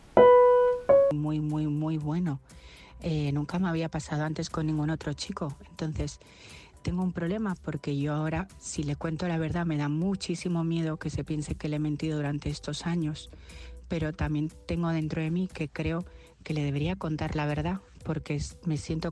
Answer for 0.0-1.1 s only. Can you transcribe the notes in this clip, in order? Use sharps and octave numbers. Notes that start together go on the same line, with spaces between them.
B4
C#5